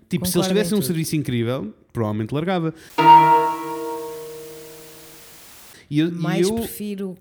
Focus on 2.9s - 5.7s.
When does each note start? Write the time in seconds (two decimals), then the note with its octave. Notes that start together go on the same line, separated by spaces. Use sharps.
2.98 D#3 E4 A#4 A#5